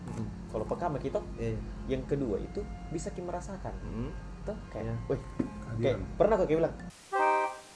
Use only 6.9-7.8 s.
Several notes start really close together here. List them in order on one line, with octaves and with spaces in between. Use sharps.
G4 C5 D#4 G5